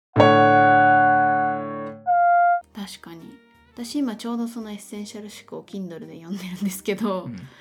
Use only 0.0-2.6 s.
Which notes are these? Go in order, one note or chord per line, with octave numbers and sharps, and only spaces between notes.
A2 D3 C#5 F#5
F5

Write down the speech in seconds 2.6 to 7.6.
確かに。私今ちょうどそのエッセンシャル思考を Kindle で読んでるんですけど、うん。